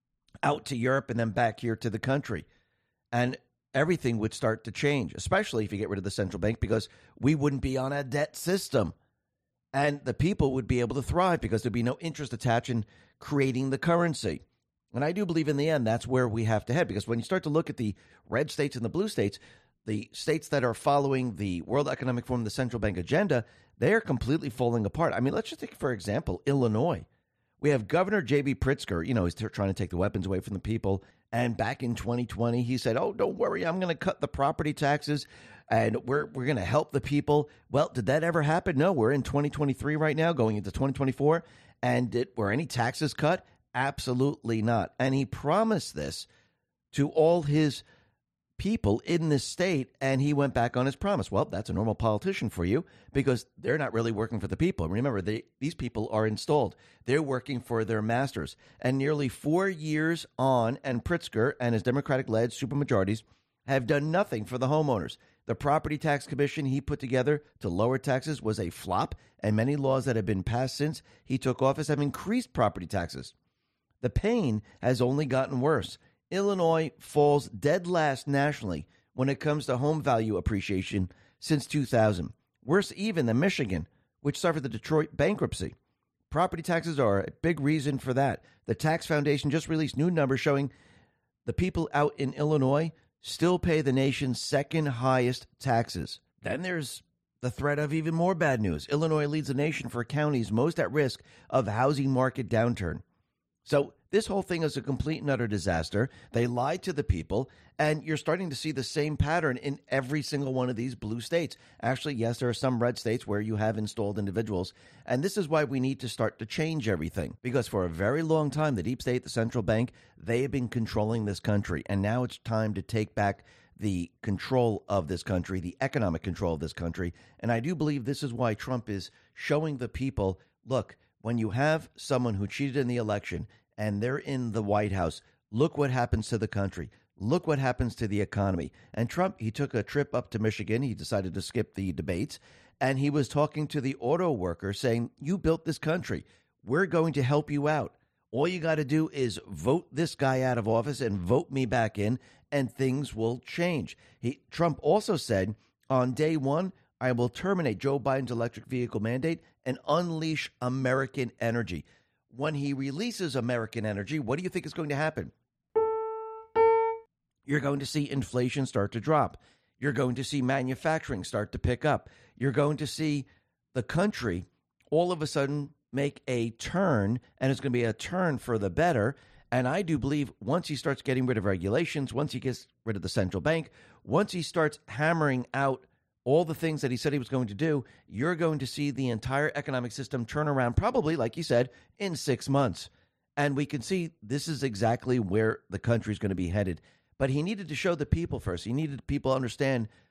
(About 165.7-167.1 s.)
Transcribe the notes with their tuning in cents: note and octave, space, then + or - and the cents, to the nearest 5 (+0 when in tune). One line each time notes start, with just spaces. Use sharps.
A4 +10
A4 +40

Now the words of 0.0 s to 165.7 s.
out to Europe and then back here to the country. And everything would start to change, especially if you get rid of the central bank, because we wouldn't be on a debt system. And the people would be able to thrive because there'd be no interest attached in creating the currency. And I do believe in the end that's where we have to head because when you start to look at the red states and the blue states, the states that are following the World Economic Forum, the central bank agenda, they are completely falling apart. I mean, let's just take, for example, Illinois. We have Governor J.B. Pritzker, you know, he's trying to take the weapons away from the people. And back in 2020, he said, Oh, don't worry, I'm going to cut the property taxes and we're, we're going to help the people. Well, did that ever happen? No, we're in 2023 right now, going into 2024. And did, were any taxes cut? Absolutely not. And he promised this to all his people in this state and he went back on his promise. Well, that's a normal politician for you because they're not really working for the people. Remember, they, these people are installed. They're working for their masters. And nearly four years on, and Pritzker and his Democratic led supermajorities have done nothing for the homeowners. The property tax commission he put together to lower taxes was a flop, and many laws that have been passed since he took office have increased property taxes. The pain has only gotten worse. Illinois falls dead last nationally when it comes to home value appreciation since 2000, worse even than Michigan, which suffered the Detroit bankruptcy. Property taxes are a big reason for that. The Tax Foundation just released new numbers showing the people out in Illinois still pay the nation's second highest taxes. Then there's the threat of even more bad news. Illinois leads the nation for counties most at risk of housing market downturn. So this whole thing is a complete and utter disaster. They lied to the people, and you're starting to see the same pattern in every single one of these blue states. Actually, yes, there are some red states where you have installed individuals, and this is why we need to start to change everything. Because for a very long time, the deep state, the central bank, they have been controlling this country, and now it's time to take back the control of this country, the economic control of this country. And I do believe this is why Trump is showing the people look, when you have someone who cheated in the election and they're in the White House, look what happens to the country. look what happens to the economy. And Trump, he took a trip up to Michigan. He decided to skip the debates. And he was talking to the auto worker saying, You built this country. We're going to help you out. All you got to do is vote this guy out of office and vote me back in, and things will change. He, Trump also said on day one, I will terminate Joe Biden's electric vehicle mandate and unleash American energy. When he releases American energy, what do you think is going to happen?